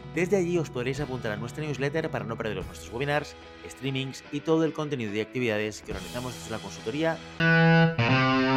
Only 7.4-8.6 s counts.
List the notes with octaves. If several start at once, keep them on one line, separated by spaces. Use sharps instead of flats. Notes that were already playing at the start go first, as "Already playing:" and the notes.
Already playing: E3
A#2
C3